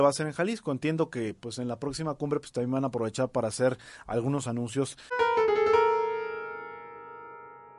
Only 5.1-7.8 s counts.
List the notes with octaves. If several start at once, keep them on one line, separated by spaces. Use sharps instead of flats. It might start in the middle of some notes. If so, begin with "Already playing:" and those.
Already playing: B4
A#4
A4
G#4
A4
A4
A#4